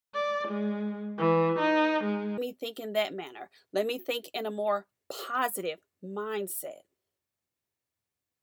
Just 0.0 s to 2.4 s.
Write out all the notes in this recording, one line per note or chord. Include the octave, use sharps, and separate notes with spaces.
D5
G#3
E3
D#4
G#3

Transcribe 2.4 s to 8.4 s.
me think in that manner. Let me think in a more positive mindset.